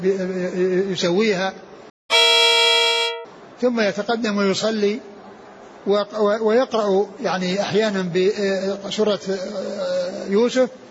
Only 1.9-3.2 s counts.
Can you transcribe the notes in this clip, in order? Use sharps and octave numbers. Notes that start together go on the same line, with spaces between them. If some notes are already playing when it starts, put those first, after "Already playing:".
A#4 E5